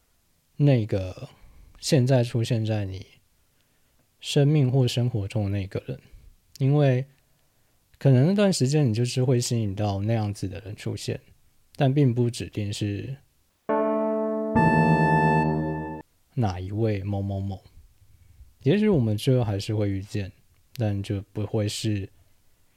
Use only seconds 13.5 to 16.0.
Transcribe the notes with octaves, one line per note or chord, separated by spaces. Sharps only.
A3 D4
D#2 E3 A#3 A5